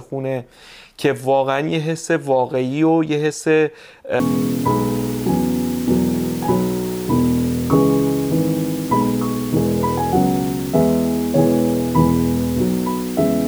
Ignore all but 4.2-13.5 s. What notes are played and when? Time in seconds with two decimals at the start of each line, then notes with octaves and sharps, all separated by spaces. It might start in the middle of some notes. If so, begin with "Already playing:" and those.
Already playing: E1 E2 C#3 G#3 C#6
4.65 B1 B2 G#3 B5
5.26 E2 C#3 F#3 G#5
5.87 E1 E2 B2 F#3
6.42 G#5
6.48 B1 B2 F#3 B5
7.08 E1 E2 B2 B5
7.70 C#2 C#3 E3 G#3 C#6
8.30 G#1 G#2 E3
8.90 B1 B2 G#3 B5
9.01 B5
9.21 C#6
9.52 E1 E2 E3 G#3
9.83 B5
9.97 G#5
10.12 C#2 B2 F#3 F#5
10.73 E2 E3 G#3 E5
11.34 E1 E2 E3 G#3 C#5
11.95 E1 E2 E3 G#3 B5
12.56 B1 B2 F#3
12.86 B5
13.17 E2 C#3 G#3 E5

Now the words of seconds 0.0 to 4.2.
خونه که واقعا یه حس واقعی و یه حس